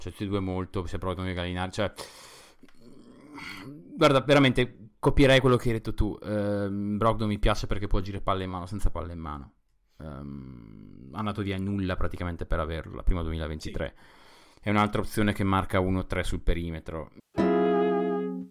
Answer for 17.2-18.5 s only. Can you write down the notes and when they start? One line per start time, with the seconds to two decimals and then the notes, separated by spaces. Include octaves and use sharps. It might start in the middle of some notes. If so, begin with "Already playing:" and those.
17.38 F#3 C4 E4 F4 G#4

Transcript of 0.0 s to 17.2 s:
Cioè, tutti e due molto, sia Brogdon che Gallinari. Cioè, guarda, veramente copierei quello che hai detto tu. Uh, Brogdon mi piace perché può girare palle in mano senza palle in mano. Um, ha andato via nulla praticamente per averlo, la prima 2023. Sì. È un'altra opzione che marca 1-3 sul perimetro.